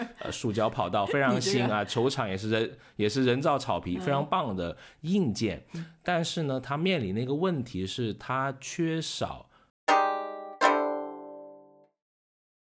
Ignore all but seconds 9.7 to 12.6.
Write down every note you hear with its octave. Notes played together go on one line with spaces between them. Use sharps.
G3 G#3 D#4 G4
D3 G3 E4 C5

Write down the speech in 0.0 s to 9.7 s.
呃 塑胶跑道非常新啊，球场也是人也是人造草皮，非常棒的硬件。但是呢，它面临的一个问题是，它缺少